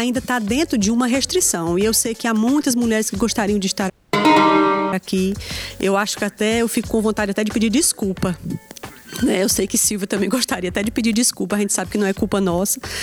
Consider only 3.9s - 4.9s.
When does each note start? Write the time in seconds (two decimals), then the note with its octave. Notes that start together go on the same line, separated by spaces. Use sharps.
4.13 G#3
4.25 D#4
4.36 G3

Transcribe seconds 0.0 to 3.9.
ainda está dentro de uma restrição. E eu sei que há muitas mulheres que gostariam de estar